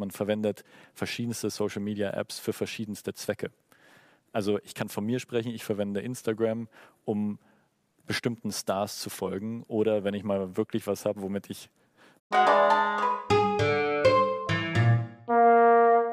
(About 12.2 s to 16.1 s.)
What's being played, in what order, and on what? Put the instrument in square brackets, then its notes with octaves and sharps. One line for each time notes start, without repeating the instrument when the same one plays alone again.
[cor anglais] G#3 [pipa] F#4 F#5
[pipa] E3 D4 D5 [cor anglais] G#3
[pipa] A5
B4 C#5
[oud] G#4
D3
C5
E3
A#2
[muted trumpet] A#3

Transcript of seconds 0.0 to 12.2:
Man verwendet verschiedenste Social Media Apps für verschiedenste Zwecke. Also ich kann von mir sprechen, ich verwende Instagram, um bestimmten Stars zu folgen oder wenn ich mal wirklich was habe, womit ich